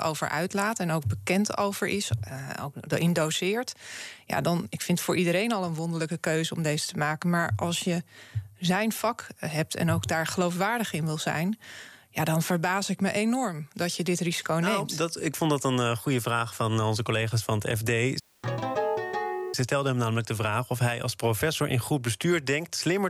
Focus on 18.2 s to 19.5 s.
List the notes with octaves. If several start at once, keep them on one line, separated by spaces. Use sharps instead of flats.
B2 E3 C#5
C4 E4
G#4 A4 D#5
F#4
F#4 G#4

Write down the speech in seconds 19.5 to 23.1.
Ze stelden hem namelijk de vraag of hij als professor in goed bestuur denkt slimmer